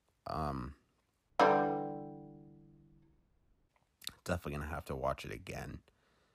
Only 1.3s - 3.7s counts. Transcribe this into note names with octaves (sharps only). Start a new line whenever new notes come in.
D3 E3 G3